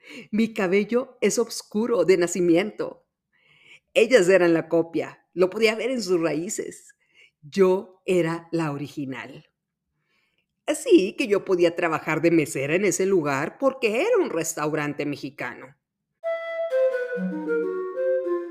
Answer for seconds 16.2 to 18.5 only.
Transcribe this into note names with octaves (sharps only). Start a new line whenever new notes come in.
E5
C5
B4
F#3
D#4
A#4
F#4
C5
F4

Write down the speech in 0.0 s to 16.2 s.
Mi cabello es oscuro de nacimiento. Ellas eran la copia, lo podía ver en sus raíces. Yo era la original. Así que yo podía trabajar de mesera en ese lugar porque era un restaurante mexicano.